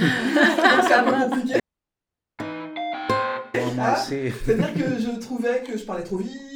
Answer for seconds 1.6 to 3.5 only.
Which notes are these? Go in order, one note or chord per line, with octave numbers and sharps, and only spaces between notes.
E3 D#4
F5
B2 G5
C5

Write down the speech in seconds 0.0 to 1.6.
c'est un peu compliqué.